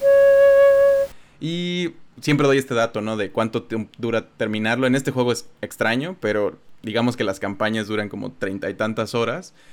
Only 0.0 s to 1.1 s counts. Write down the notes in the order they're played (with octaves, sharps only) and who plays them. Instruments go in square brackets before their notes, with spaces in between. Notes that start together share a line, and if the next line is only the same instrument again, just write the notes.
[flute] C#5